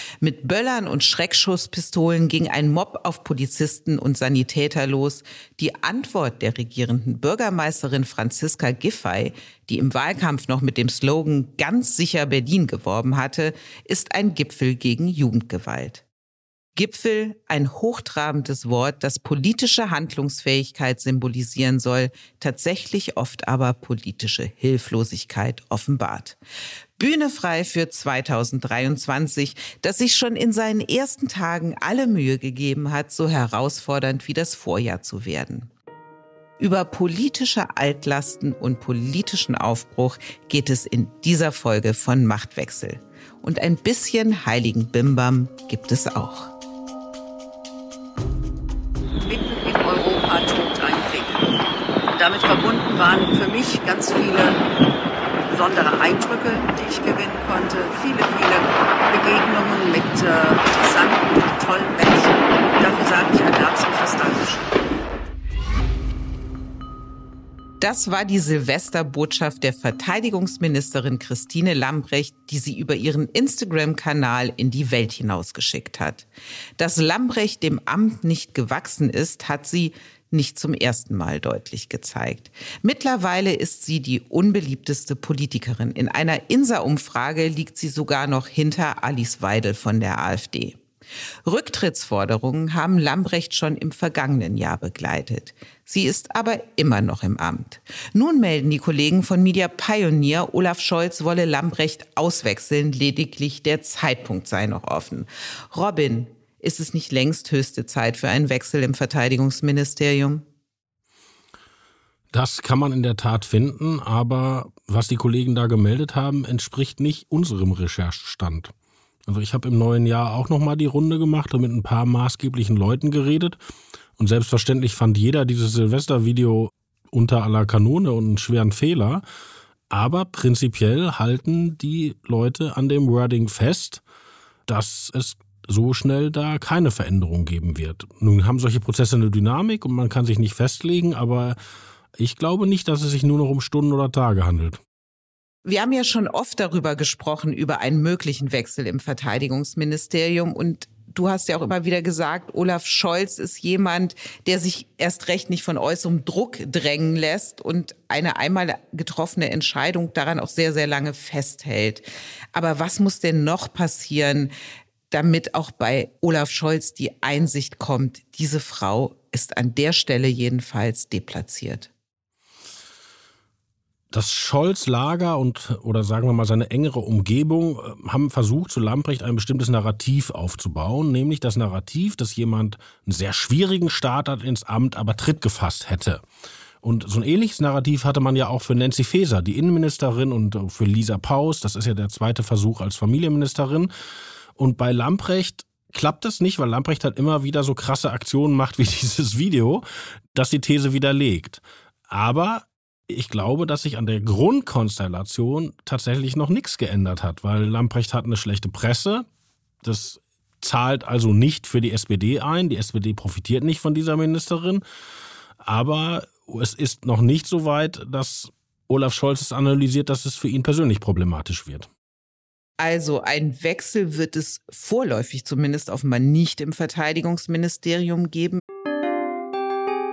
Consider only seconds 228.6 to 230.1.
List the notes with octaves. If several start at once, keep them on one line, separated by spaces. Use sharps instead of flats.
G4
C4 D4 D5
F4 G4 F5
C4
G4
C4 G4 G5
G4 G5
C4 G#4 G#5